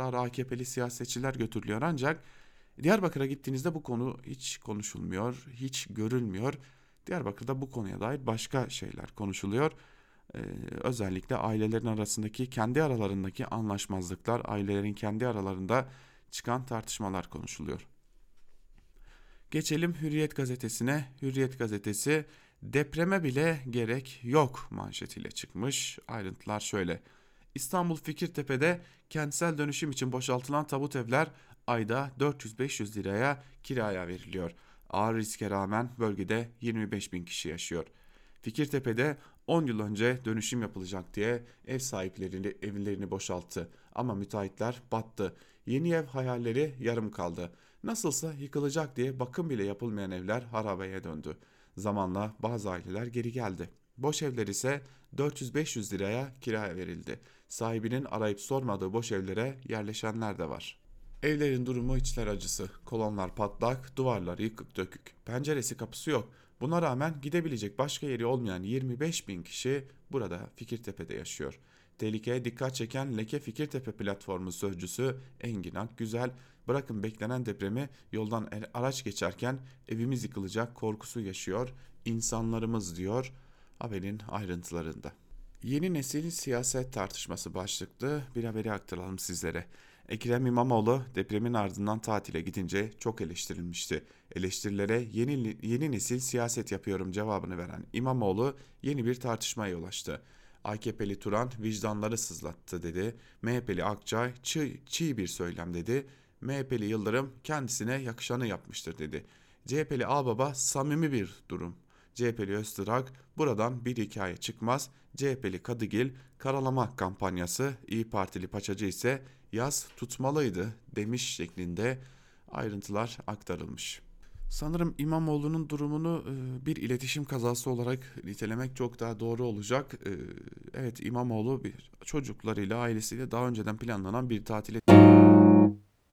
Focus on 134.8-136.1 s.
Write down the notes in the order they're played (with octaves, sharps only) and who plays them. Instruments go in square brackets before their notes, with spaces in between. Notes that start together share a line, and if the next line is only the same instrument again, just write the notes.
[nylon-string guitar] G#2 F#3 F4